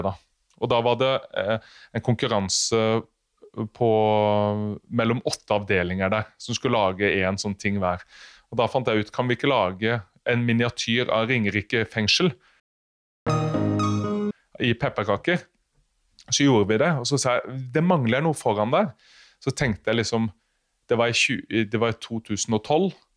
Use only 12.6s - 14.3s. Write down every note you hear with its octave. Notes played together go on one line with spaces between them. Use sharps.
A#2 D#3 D#6
G#2 C4 D#4
C#6 D#6
G#3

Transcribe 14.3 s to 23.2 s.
i pepperkaker. Så gjorde vi det, og så sa jeg det mangler noe foran der. Så tenkte jeg liksom Det var i, 20, det var i 2012.